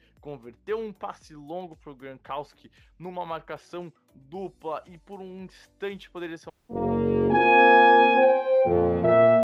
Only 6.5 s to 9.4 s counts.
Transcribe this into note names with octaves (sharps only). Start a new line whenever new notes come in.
F#1 A#3
A#3 C4 F4 G#5
C5 G5
F2 A#2 F3
A#2 E5